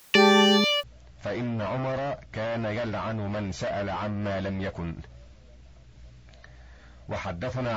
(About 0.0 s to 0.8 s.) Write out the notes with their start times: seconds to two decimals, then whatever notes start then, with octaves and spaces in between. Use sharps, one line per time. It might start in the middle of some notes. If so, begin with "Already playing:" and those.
0.15 G#3 G4 D5 A5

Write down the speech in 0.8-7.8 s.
فإن عمر كان يلعن من سأل عما لم يكن. وحدثنا